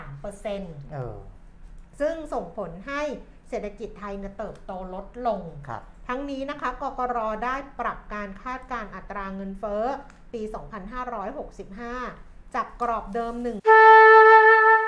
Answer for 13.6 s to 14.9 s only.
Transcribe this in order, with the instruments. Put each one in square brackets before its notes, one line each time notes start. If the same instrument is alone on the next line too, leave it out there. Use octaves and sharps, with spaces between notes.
[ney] A4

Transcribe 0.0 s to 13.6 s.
3%เออ ซึ่งส่งผลให้เศรษฐกิจไทยเนี่ยเติบโตลดลงครับทั้งนี้นะคะกกรได้ปรับการคาดการณ์อัตราเงินเฟ้อปี 2565 จากกรอบเดิม